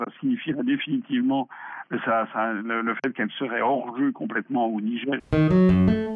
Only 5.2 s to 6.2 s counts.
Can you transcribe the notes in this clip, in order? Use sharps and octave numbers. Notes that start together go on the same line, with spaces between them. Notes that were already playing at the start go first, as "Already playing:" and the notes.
D#3
F#3
F#2
A3